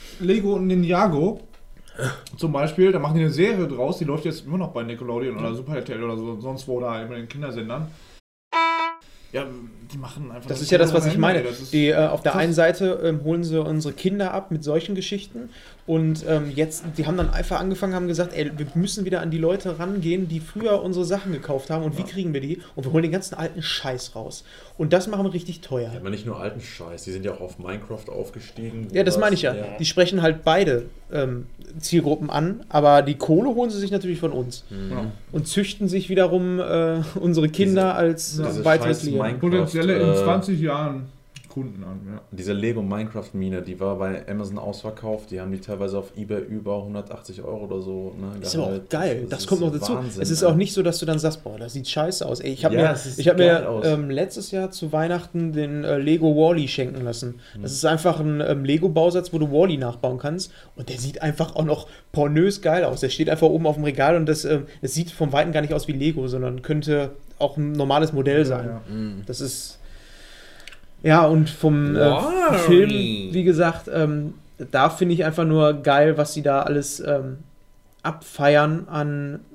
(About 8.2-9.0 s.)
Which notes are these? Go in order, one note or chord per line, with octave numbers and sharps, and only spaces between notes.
E4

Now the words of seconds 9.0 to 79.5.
Ja, die machen einfach. Das ist ja das, was ich meine. Das Die, äh, auf der krass. einen Seite ähm, holen sie unsere Kinder ab mit solchen Geschichten und ähm, jetzt, die haben dann einfach angefangen, haben gesagt, ey, wir müssen wieder an die Leute rangehen, die früher unsere Sachen gekauft haben und wie kriegen wir die? Und wir holen den ganzen alten Scheiß raus. Und das machen wir richtig teuer. Ja, aber nicht nur alten Scheiß, die sind ja auch auf Minecraft aufgestiegen. Ja, das Was- meine ich ja. Die sprechen halt beide ähm, Zielgruppen an, aber die Kohle holen sie sich natürlich von uns Ja. und züchten sich wiederum äh, unsere Kinder als diese weiteres scheiß Klientel. Minecraft, Potenzielle in äh, 20 Jahren Kunden an. Ja. Diese Lego Minecraft Mine, die war bei Amazon ausverkauft. Die haben die teilweise auf eBay über 180 Euro oder so. Ne, Das ist aber auch geil. Das, ist kommt noch dazu. Wahnsinn, es ist auch nicht so, dass du dann sagst, boah, das sieht scheiße aus. Ey, ich habe Ja, mir, ich hab mir ähm, letztes Jahr zu Weihnachten den äh, Lego Wally schenken lassen. Hm. Das ist einfach ein ähm, Lego-Bausatz, wo du Wally nachbauen kannst. Und der sieht einfach auch noch pornös geil aus. Der steht einfach oben auf dem Regal und das, ähm, das sieht vom Weiten gar nicht aus wie Lego, sondern könnte auch ein normales Modell sein. ja. Das ist. Ja, und vom äh. Film, wie gesagt, ähm, da finde ich einfach nur geil, was sie da alles ähm, abfeiern an